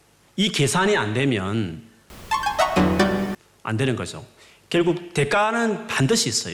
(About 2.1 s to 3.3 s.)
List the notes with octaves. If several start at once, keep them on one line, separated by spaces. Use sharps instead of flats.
A5 C6 C#6
G#5 G6
D#5 E5 F#5 A#5 C#6
G1 E2 D3 F#3 D#7
B1 G3 F#4 D5 G6 A6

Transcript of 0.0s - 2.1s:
이 계산이 안 되면